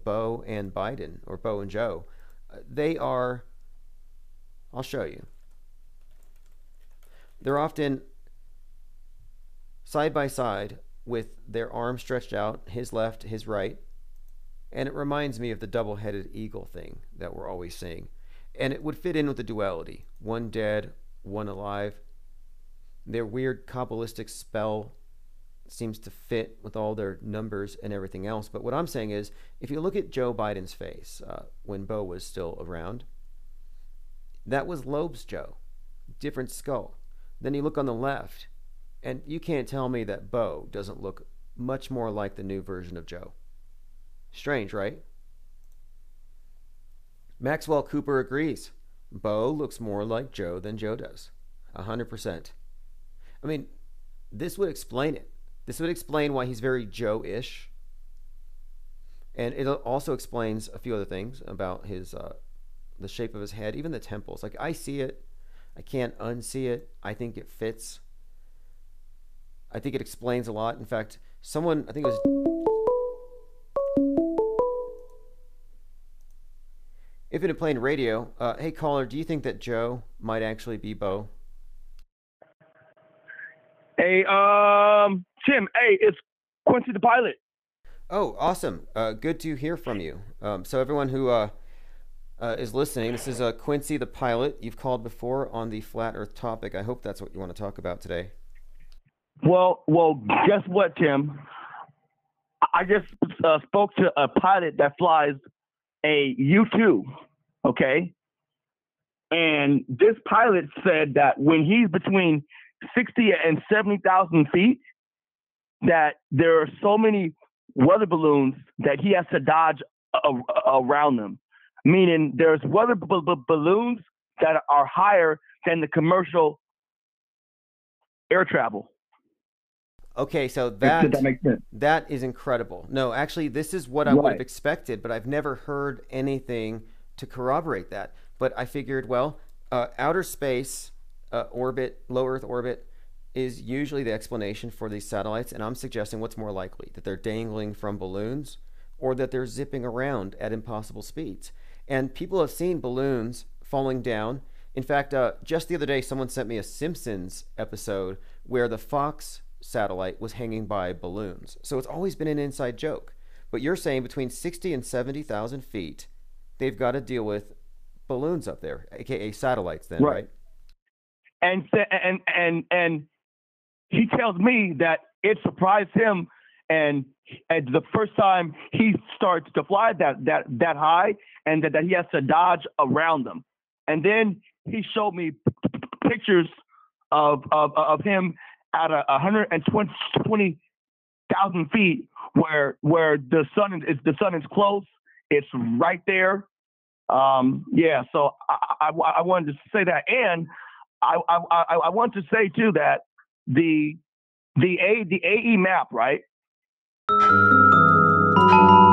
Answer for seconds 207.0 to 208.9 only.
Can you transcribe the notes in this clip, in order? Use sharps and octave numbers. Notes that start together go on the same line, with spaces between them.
G#3 E6
G2 F6
C4 E6
E3 D#6
G#3
G2
F#3 B5
A5
G2
B5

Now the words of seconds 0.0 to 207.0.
Beau and Biden, or Beau and Joe, uh, they are, I'll show you. They're often side by side with their arms stretched out, his left, his right. And it reminds me of the double headed eagle thing that we're always seeing. And it would fit in with the duality one dead, one alive. Their weird Kabbalistic spell seems to fit with all their numbers and everything else. But what I'm saying is, if you look at Joe Biden's face uh, when Beau was still around, that was Lobes Joe, different skull. Then you look on the left, and you can't tell me that Beau doesn't look much more like the new version of Joe. Strange, right? Maxwell Cooper agrees. Beau looks more like Joe than Joe does. A hundred percent. I mean, this would explain it. This would explain why he's very Joe-ish. And it also explains a few other things about his uh, the shape of his head, even the temples. Like I see it I can't unsee it. I think it fits. I think it explains a lot. In fact, someone, I think it was. Infinite Plane Radio, uh, hey caller, do you think that Joe might actually be Beau? Hey, um, Tim. Hey, it's Quincy the pilot. Oh, awesome! Uh, good to hear from you. Um, so everyone who uh, uh, is listening, this is uh, Quincy the pilot. You've called before on the flat Earth topic. I hope that's what you want to talk about today. Well, well, guess what, Tim? I just uh, spoke to a pilot that flies a U two. Okay, and this pilot said that when he's between sixty and seventy thousand feet, that there are so many weather balloons that he has to dodge a- around them meaning there's weather b- b- balloons that are higher than the commercial air travel. Okay, so that that, makes sense? that is incredible. No, actually, this is what I Right. would have expected, but I've never heard anything to corroborate that. But I figured, well, uh, outer space uh, orbit, low Earth orbit, is usually the explanation for these satellites, and I'm suggesting what's more likely that they're dangling from balloons or that they're zipping around at impossible speeds. And people have seen balloons falling down. In fact, uh, just the other day, someone sent me a Simpsons episode where the Fox satellite was hanging by balloons. So it's always been an inside joke. But you're saying between 60 and 70,000 feet, they've got to deal with balloons up there, aka satellites, then, Right. right? And and and and he tells me that it surprised him, and and the first time he starts to fly that that that high, and that, that he has to dodge around them. And then he showed me pictures of of of him at a 120 thousand feet, where where the sun is the sun is close, It's right there. Um, yeah, so I, I, I, wanted to say that, and I, I, I want to say too that the the A the AE map, right?